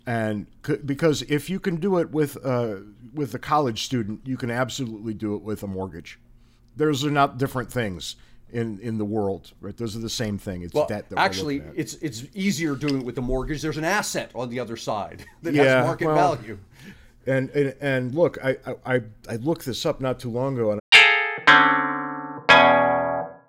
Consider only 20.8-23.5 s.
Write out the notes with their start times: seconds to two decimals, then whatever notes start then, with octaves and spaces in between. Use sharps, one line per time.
20.92 G#4 A4 F5 G5 A#5
21.47 D3 C4 C#4
22.49 E2 B2 C#4 G#5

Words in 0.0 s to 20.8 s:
And c- because if you can do it with uh, with a college student, you can absolutely do it with a mortgage. Those are not different things in in the world, right? Those are the same thing. It's Well, debt that we're actually, it's it's easier doing it with a mortgage. There's an asset on the other side that Yeah, has market well, value. And, and and look, I, I I looked this up not too long ago, and